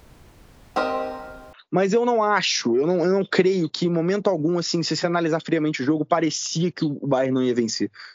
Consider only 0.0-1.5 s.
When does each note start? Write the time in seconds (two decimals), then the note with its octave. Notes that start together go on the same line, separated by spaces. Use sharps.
0.76 C4 G4 A#4 D#5